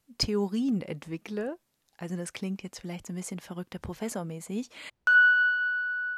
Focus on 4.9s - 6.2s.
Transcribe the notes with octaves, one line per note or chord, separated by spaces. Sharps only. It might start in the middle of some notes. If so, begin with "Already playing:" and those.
F#6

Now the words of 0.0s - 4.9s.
Theorien entwickle. Also, das klingt jetzt vielleicht so ein bisschen verrückter Professormäßig,